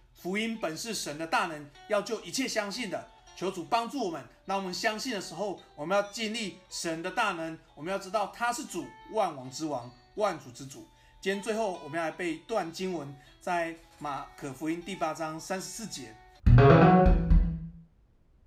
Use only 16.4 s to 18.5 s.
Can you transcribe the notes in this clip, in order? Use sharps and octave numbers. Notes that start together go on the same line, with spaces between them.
B2
C#3
E3
F#3
E3
E3